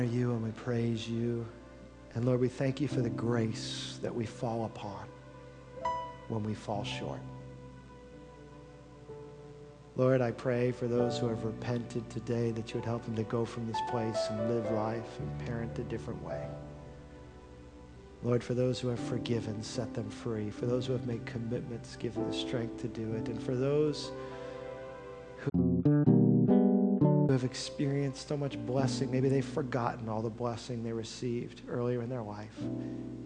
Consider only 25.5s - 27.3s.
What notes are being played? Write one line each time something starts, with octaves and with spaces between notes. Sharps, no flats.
F2 B2
D3
B2 D#3 G3 A#3
G3 G#3 B3
D3 F#3 D4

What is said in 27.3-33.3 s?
have experienced so much blessing. Maybe they've forgotten all the blessing they received earlier in their life.